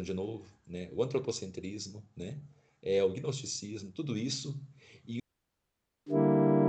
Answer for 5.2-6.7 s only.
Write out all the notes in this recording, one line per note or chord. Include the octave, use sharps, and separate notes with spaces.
D3 G3 A#3 E4